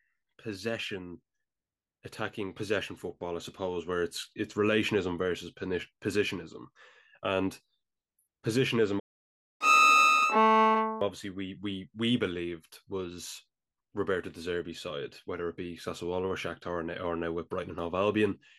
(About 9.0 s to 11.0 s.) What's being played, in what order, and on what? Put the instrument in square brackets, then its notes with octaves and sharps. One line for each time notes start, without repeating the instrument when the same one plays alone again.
[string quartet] D#6 E6
A3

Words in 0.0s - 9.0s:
possession attacking possession football, I suppose, where it's it's relationism versus positionism, and positionism.